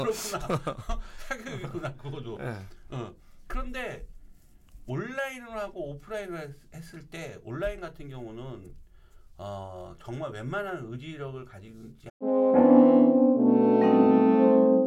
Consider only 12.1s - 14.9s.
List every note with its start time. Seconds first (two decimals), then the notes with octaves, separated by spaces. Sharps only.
12.22 G#3 C4
12.54 E3 B3 C#4 D4
13.04 C4
13.36 B2 A3
13.81 G3 C4 D#4
14.34 C5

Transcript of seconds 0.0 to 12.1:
그렇구나. 사교육이구나 그거도. 예. 어. 그런데 온라인을 하고 오프라인을 했- 했을 때 온라인 같은 경우는 어, 정말 웬만한 의지력을 가지지